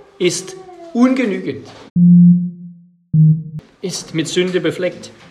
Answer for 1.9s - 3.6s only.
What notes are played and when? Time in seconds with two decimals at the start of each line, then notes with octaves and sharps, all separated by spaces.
1.96 F3
3.14 D#3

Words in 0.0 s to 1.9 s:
ist ungenügend